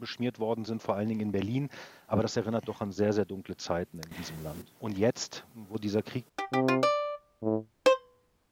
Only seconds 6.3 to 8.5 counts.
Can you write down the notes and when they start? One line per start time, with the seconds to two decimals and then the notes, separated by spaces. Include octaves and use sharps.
6.38 G4
6.53 C3 G4
6.68 F4
6.83 D5
7.42 A2
7.86 C5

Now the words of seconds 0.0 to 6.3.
beschmiert worden sind, vor allen Dingen in Berlin. Aber das erinnert doch an sehr, sehr dunkle Zeiten in diesem Land. Und jetzt, wo dieser Krieg